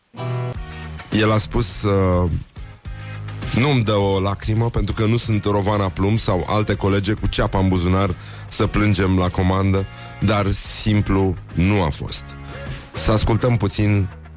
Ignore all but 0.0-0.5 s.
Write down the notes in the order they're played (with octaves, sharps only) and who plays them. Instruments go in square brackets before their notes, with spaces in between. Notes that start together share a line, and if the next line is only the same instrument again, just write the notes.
[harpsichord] G2 E3 B3 E4 G4 [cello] B2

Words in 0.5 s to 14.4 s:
el a spus uh, nu-mi dă o lacrimă pentru că nu sunt Rovana Plum sau alte colege cu ceapa în buzunar să plângem la comandă, dar simplu nu a fost. Să ascultăm puțin